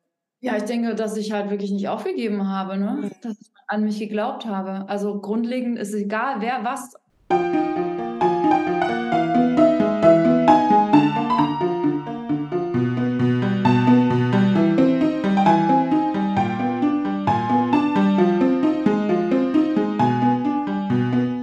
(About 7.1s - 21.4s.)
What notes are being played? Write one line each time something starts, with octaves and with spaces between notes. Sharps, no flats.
F3 G5
D#4
F3
A#3
F3 G#5
D#4
G5
F3
F#5
A#3
E3 F5
B3
D#4 E5
G#3
E3 E5
B3
D#4 G#5
G#3
D3 A5
A#3
B5
D3 A#5
F3
D3
A#3
D3
F3
B2
B3
B2
G3
B2 A5
B3
B2
G3
E3
C4
D#4
G3
G5
E3 G#5
C4
D#4
G3
A#2 G5
B3
D4
G3
A#2 G#5
B3
D4 A5
G3
F3
C4
D#4
G#3
F3
C4
D#4
G#3
B2 G#5
B3
D4
G3
B2
B3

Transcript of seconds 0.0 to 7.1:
Ja, ich denke, dass ich halt wirklich nicht aufgegeben habe, ne? Mhm. dass ich an mich geglaubt habe. Also grundlegend ist egal, wer was